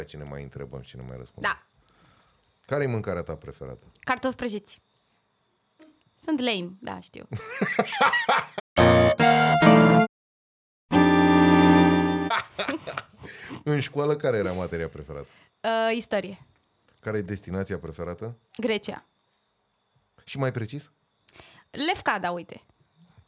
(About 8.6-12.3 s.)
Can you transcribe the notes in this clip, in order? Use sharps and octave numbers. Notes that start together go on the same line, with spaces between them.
F2 A#2 C#5 D#5
D#2 A#3 F5 F#5
B1 E3 A3 D#4 D5
F2 D4 D#4 G4 A6